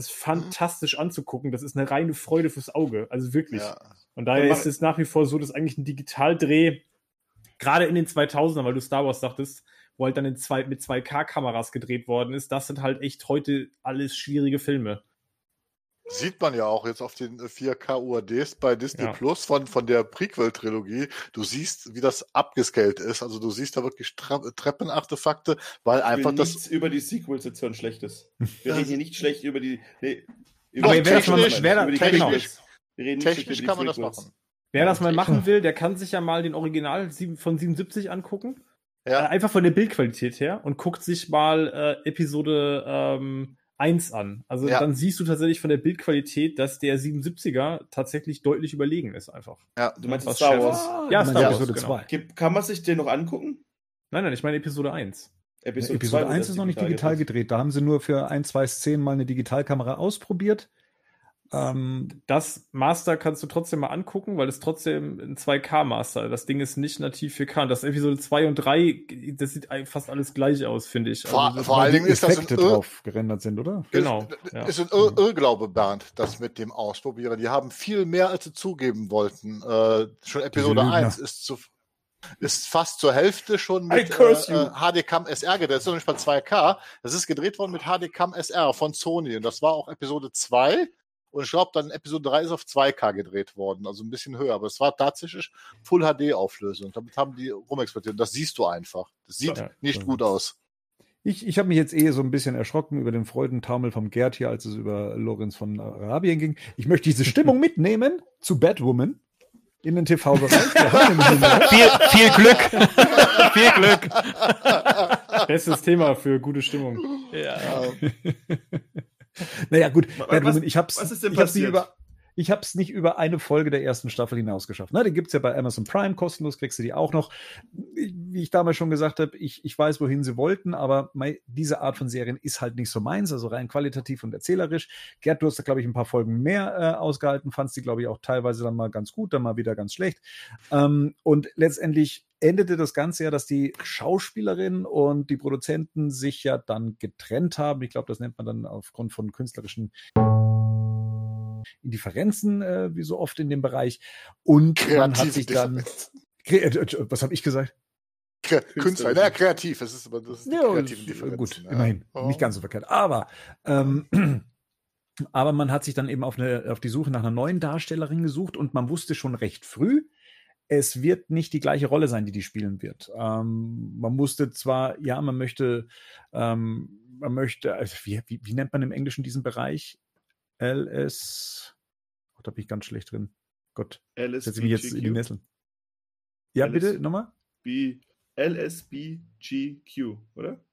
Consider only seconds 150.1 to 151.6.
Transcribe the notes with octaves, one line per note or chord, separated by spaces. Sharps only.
A2